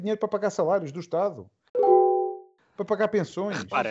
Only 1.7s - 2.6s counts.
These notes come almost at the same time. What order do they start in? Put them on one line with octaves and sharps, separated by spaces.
B4 G#4 G5 F#4